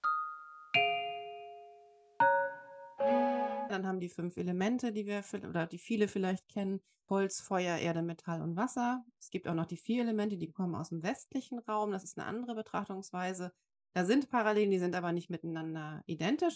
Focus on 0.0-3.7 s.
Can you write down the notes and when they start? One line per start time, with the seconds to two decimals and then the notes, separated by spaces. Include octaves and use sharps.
0.04 D#6 F6
0.74 G#4 F5 D7 D#7 F7
2.20 C#5 A#5 F#6
3.00 A3 B3 C#5 G#5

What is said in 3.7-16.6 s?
Dann haben die fünf Elemente, die wir oder die viele vielleicht kennen. Holz, Feuer, Erde, Metall und Wasser. Es gibt auch noch die vier Elemente, die kommen aus dem westlichen Raum. Das ist eine andere Betrachtungsweise. Da sind Parallelen, die sind aber nicht miteinander identisch.